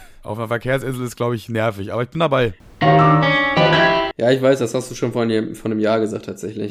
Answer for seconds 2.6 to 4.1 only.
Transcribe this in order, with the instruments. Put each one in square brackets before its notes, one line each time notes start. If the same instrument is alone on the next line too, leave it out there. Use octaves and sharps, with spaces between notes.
[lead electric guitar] D#3 [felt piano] G4 C#5 F5
[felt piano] D4 D6 E6
[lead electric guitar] C#4
[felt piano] F3 D#5 [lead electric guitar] G4 B4
[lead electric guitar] E4 G4 [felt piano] G#6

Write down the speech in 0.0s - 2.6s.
Auf einer Verkehrsinsel ist, glaube ich, nervig. Aber ich bin dabei.